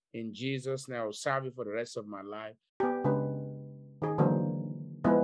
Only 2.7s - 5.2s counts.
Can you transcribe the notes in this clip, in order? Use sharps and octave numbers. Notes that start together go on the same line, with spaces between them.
B3 G4
C#3 G#3 D4 B4
D#3 G#4
D3 E3 F#3 G#3 A#3 C5
F3 G#3 B3 E4 B4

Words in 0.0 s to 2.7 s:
In Jesus' name, I will serve you for the rest of my life.